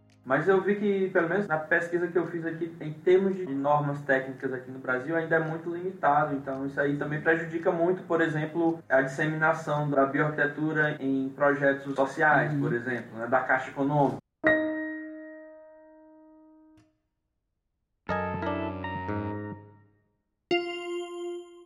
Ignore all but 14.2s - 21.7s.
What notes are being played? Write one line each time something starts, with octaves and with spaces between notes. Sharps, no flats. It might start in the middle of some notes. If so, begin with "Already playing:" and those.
D#4 A#6
F#2 A4 A#4 D#5 G#5
D4 E4 A4 A#4
A#5
G#2
F4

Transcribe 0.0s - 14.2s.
Mas eu vi que, pelo menos na pesquisa que eu fiz aqui, em termos de normas técnicas aqui no Brasil, ainda é muito limitado. Então, isso aí também prejudica muito, por exemplo, a disseminação da bioarquitetura em projetos sociais, uhum. por exemplo, né, da Caixa Econômica.